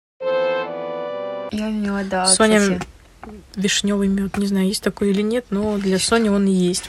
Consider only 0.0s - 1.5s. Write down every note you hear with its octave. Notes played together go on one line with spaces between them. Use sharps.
F2 E3 B3 A4 C5
B4 D5
B2 G3 C4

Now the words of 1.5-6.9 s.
Я него, да, Соня, вишневый мед. Не знаю, есть такой или нет, но для Сони он и есть.